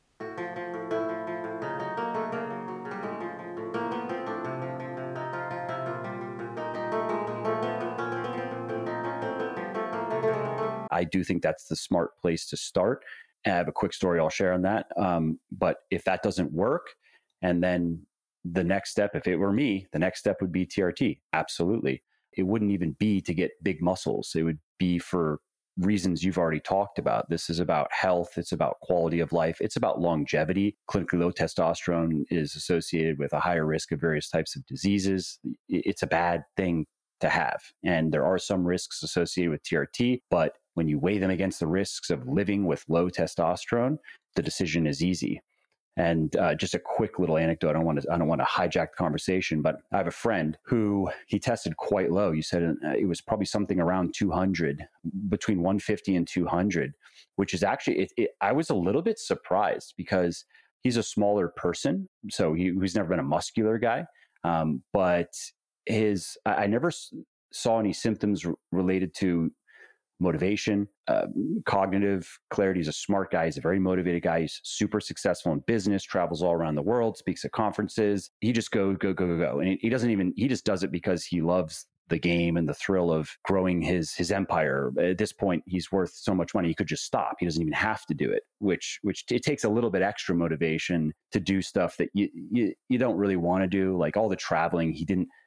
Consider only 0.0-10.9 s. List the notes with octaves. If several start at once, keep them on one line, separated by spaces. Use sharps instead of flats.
A2 F#4
F3
F3
A2
A2 E4
F3
F3
A2
C#3 D#4
F#3 D#4
F#3 A#3
C#3 A3
C#3 A#3
F#3
F#3
C#3
G3
A2 G#3
F3
F3
A2
A2 A#3
F3 B3
F3 C4
A2 D4
C3
F3
F3
C3
C3 D#4
F3 F4
F3 F4
C3 E4
A#2 F4
G3
G3
A#2
A#2 D#4
G3 D#4
G3 A3
A#2 G#3
A#2 G#3
F3 A3
F3 B3
A#2 B3
A#2 C#4
F3 C4
B3
F3 C4
A#2
A2 C4
F3 D#4
F3 C#4
A2 C4
A2 B3
F3 G3
F3 A3
A2 A#3
C3 A3
C3 A3
G#3
D#3
G3 A3